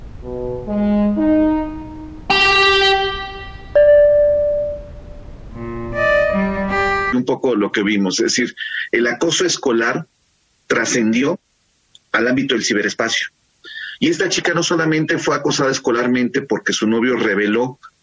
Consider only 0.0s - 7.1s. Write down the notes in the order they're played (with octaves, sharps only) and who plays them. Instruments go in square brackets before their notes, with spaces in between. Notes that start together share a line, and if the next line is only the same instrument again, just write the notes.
[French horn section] B2
G#3
D#4
[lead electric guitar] G4 G5
[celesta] D5
[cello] A#2
D5 D#5
G3
G4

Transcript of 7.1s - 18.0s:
un poco lo que vimos, es decir, el acoso escolar trascendió al ámbito del ciberespacio. Y esta chica no solamente fue acosada escolarmente porque su novio reveló